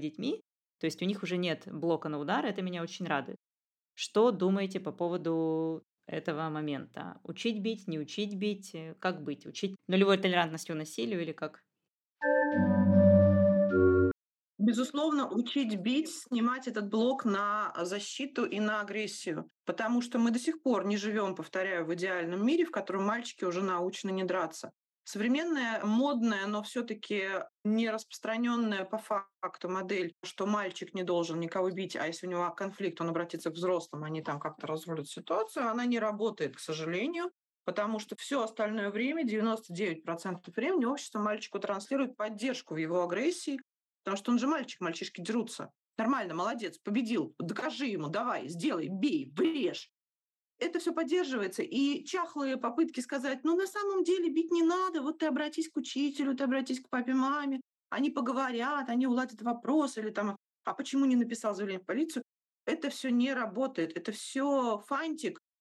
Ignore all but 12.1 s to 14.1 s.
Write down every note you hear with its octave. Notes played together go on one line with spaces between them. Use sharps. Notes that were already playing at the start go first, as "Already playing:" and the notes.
D4 C5 D5
G2 F#3 G3 B3
D5
G3
F#2 F#4 A#4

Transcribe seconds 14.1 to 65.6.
Безусловно, учить бить, снимать этот блок на защиту и на агрессию. Потому что мы до сих пор не живем, повторяю, в идеальном мире, в котором мальчики уже научены не драться. Современная, модная, но все-таки не распространенная по факту модель, что мальчик не должен никого бить, а если у него конфликт, он обратится к взрослым, они там как-то разрулят ситуацию, она не работает, к сожалению, потому что все остальное время, 99% времени общество мальчику транслирует поддержку в его агрессии, Потому что он же мальчик, мальчишки дерутся. Нормально, молодец, победил. Докажи ему, давай, сделай, бей, врежь. Это все поддерживается. И чахлые попытки сказать, ну на самом деле бить не надо, вот ты обратись к учителю, ты обратись к папе, маме, они поговорят, они уладят вопрос, или там, а почему не написал заявление в полицию? Это все не работает, это все фантик,